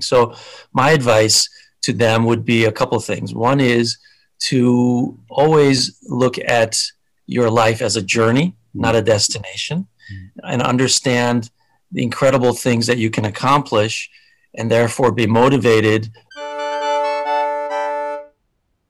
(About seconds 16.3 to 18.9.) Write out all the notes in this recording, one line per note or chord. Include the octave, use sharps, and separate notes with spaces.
G6
D4 A4 D6 F#6
D6 F#6
G6
D4 A4 D6 F#6
C#6 E6
D4 A4 F#5 A5
D4 A4 G5 B5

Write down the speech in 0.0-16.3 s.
So, my advice to them would be a couple of things. One is to always look at your life as a journey, not a destination, mm-hmm. and understand the incredible things that you can accomplish and therefore be motivated